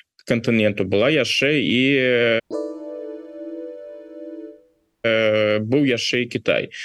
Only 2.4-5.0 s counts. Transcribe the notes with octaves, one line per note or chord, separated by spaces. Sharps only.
D#4 E4 A4 B4 D5